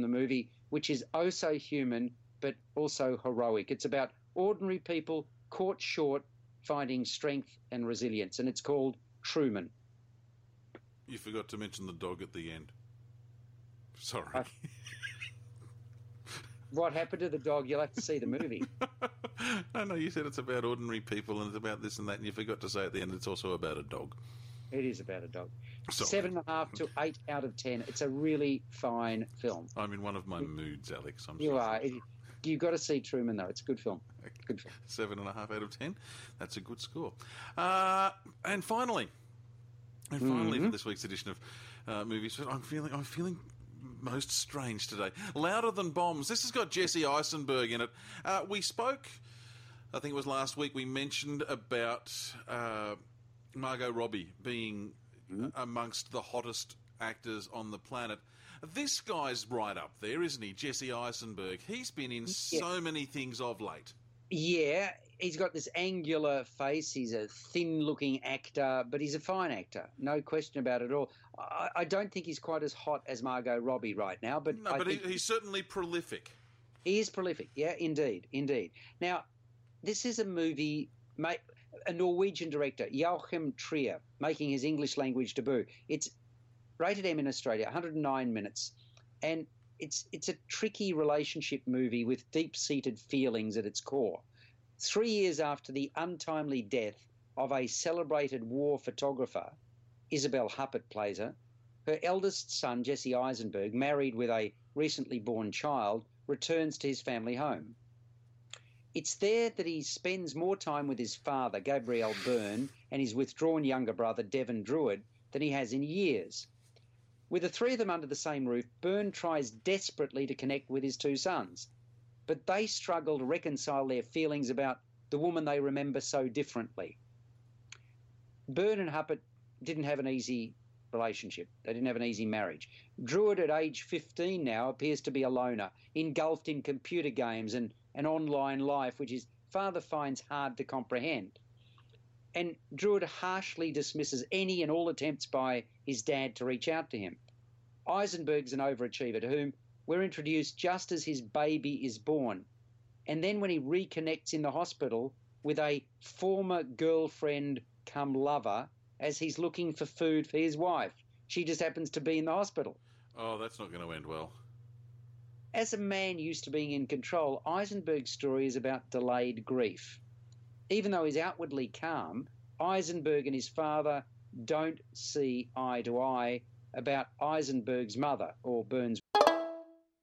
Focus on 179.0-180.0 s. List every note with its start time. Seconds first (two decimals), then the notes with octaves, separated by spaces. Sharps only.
179.15 G#4
179.21 D5
179.27 E4